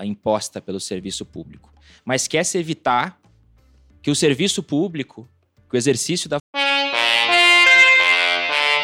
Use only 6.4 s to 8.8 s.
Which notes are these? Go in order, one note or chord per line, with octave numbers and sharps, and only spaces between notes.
C#4
A#2
F4
C5
F2
D3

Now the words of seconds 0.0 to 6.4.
imposta pelo serviço público, mas quer se evitar que o serviço público, que o exercício da